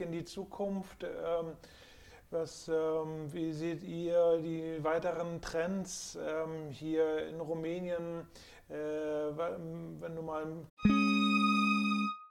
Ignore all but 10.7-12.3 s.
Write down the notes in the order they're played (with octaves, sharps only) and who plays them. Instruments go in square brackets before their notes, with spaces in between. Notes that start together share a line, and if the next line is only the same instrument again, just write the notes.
[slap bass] G#3 C#4 [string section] D#6